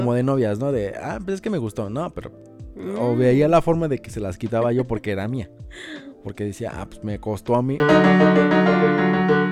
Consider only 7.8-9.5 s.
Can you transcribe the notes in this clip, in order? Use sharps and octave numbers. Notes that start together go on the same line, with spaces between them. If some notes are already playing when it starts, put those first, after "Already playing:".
Already playing: D3
F#3 D#4
F#3 D4
D3 D#4
D3 D4
F#3 D#4
D3 D4 F4
D3
F#3
F#3
D3